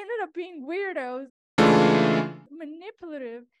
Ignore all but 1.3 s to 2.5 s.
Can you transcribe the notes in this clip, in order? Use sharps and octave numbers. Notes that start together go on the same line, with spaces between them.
C#3 E3 G#3 A3 D4 F4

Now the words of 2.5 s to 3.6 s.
manipulative,